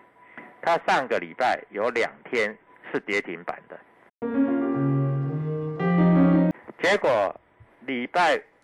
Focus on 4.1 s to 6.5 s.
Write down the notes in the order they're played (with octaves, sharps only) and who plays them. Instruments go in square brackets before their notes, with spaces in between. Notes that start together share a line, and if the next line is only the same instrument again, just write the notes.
[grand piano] A#3
C#4
F4
G4
[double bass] C#3 [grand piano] G4
[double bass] D#3
[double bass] F3 [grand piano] G4
[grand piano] D#4
C#4
D#4